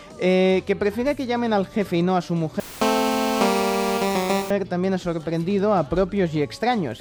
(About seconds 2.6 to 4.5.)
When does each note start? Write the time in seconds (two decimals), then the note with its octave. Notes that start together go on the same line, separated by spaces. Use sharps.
2.81 A3 C4
3.41 G3 A#3
4.01 G3
4.15 F#3
4.30 G3